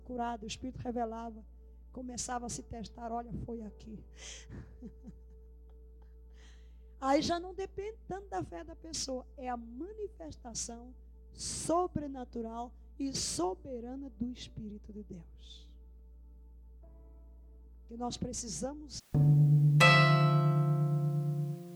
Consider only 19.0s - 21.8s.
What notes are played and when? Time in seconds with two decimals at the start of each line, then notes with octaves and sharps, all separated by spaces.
19.14 D3 D#3 C4
19.80 F3 E5